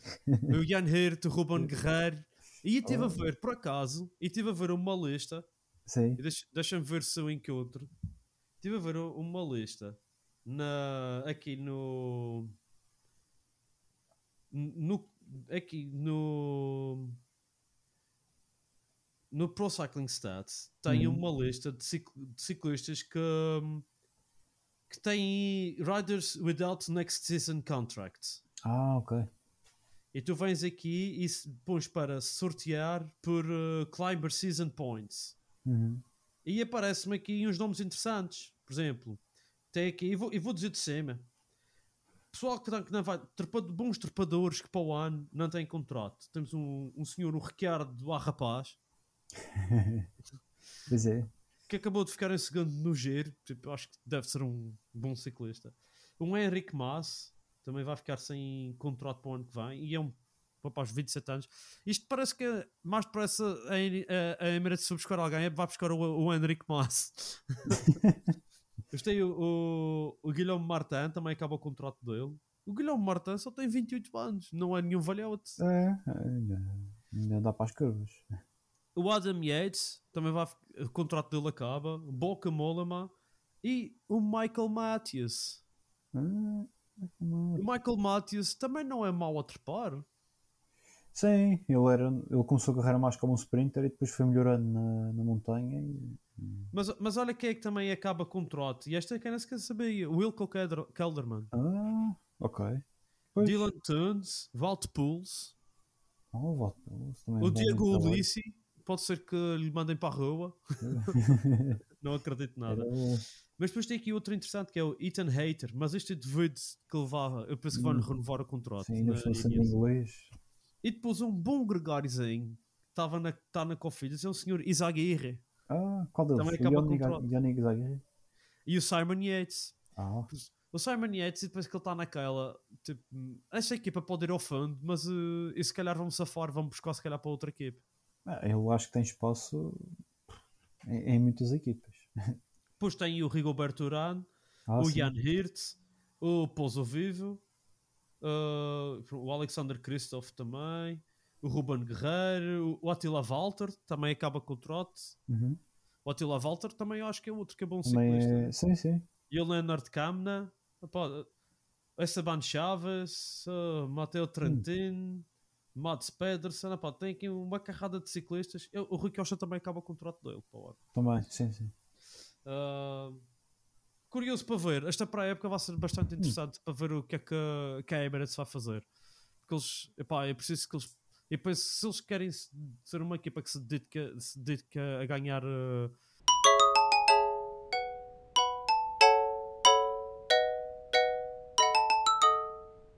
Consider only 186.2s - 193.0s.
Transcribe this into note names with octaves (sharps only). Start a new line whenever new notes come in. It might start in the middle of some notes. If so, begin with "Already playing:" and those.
B5
G#4 C#5 E5 C#6
D#6
A5
G#5
G#4 C#5 E5 A5
B4 F#5
B4 F#5 B5
A5
A4 C#5 F#5 A5
A4 C#5 F#5 B5
B4 D#5 F#5
B4 D#5 F#5
A4 D#5 F#5 B5
A5
A5
E6
A4 D#5 F#5 D#6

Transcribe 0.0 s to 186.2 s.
o Jan Hirt, o Ruben Guerreiro. E eu estive a ver, por acaso, e estive a ver uma lista. Sim, e deixa- Deixa-me ver se eu encontro. Estive a ver uma lista na, aqui no. no aqui no. No Pro Cycling Stats tem Uhum. uma lista de, cicl- de ciclistas que, hum, que têm riders without next season contracts. ah, ok. E tu vens aqui e pões para sortear por uh, Climber Season Points. Uhum. E aparece-me aqui uns nomes interessantes. Por exemplo, tem aqui, e vou, e vou dizer de cima: pessoal que, que não vai, trepado- bons trepadores que para o ano não têm contrato. Temos um, um senhor, o Ricardo A Rapaz, Pois é, que acabou de ficar em segundo no giro. Tipo, eu acho que deve ser um bom ciclista. Um Henrique Mas também vai ficar sem contrato para o ano que vem. E é um rapaz de 27 anos. Isto parece que é mais depressa a, a, a Emirates se buscar alguém, é vai buscar o, o Henrique Mas. Depois tem o, o, o Guilherme Martin, também acaba o contrato dele. O Guilherme Martin só tem 28 anos, não é nenhum valhote. é, ainda, ainda dá para as curvas. O Adam Yates também vai, o contrato dele acaba. Boca Mollema e o Michael Matthews. Ah, O Michael Matthews também não é mau a trepar. Sim, ele, era, ele começou a carreira mais como um sprinter e depois foi melhorando na, na montanha. E, Mas, mas olha quem é que também acaba contrato. E esta é quem não se quer saber. O Wilco Kelder- Kelderman. ah, ok. Pois. Dylan Tunes, Walt Pools, Oh, também é o bom Diego. Ulissi. Pode ser que lhe mandem para a rua. não acredito nada. Mas depois tem aqui outro interessante que é o Ethan Hater. Mas este é devido que levava. Eu penso que vai renovar o contrato. Sim, ainda na estou sendo inglês. E depois um bom Gregoriozinho que estava na, tá na Cofidis é o senhor Isaguirre Ah, qual deles? Também O acaba Yannick- contrato. Yannick Zaguirre? e o Simon Yates. Ah, O Simon Yates, e depois que ele está naquela, tipo, esta equipa pode ir ao fundo, mas uh, e se calhar vamos safar, vamos buscar se calhar para outra equipe. Ah, eu acho que tem espaço em, em muitas equipas. Depois tem o Rigoberto Urán, Ah, o sim. Jan Hirt, o Pouso Vivo, uh, o Alexander Christoph também, o Ruben Guerreiro, o Attila Walter também acaba com o trote. Uhum. O Attila Walter também eu acho que é outro que é bom Também ciclista. é... Sim, sim. E o Leonard Kamna, Esteban Chaves, uh, Mateo Trentin, Mats Pedersen, epá, tem aqui uma carrada de ciclistas. Eu- o Rui Costa também acaba o contrato dele para o ano. Também, sim, sim. Uh, curioso para ver. Esta para a época vai ser bastante interessante para ver o que é que, a- que a Emirates vai fazer. Porque eles, epá, é preciso que eles. Eu penso se eles querem se- ser uma equipa que se dedica, se dedica a ganhar uh,